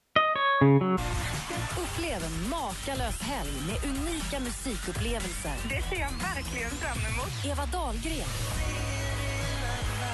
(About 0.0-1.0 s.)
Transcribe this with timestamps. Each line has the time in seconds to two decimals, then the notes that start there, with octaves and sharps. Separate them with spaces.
0.16 D#5
0.36 C#5
0.61 C#3
0.81 F#3